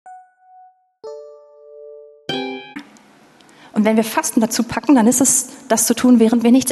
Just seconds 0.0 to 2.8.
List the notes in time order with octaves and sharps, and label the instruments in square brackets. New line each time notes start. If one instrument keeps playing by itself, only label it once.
[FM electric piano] F#5
A4 D5
[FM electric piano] C4 G4 B4 [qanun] G5 G#5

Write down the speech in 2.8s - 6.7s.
Und wenn wir Fasten dazu packen, dann ist es, das zu tun, während wir nichts